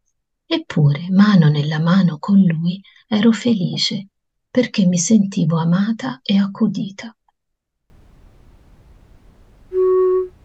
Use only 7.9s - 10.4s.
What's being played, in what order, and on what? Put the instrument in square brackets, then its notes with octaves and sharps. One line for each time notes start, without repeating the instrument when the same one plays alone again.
[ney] F#4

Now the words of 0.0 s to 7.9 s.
Eppure, mano nella mano con lui, ero felice perché mi sentivo amata e accudita.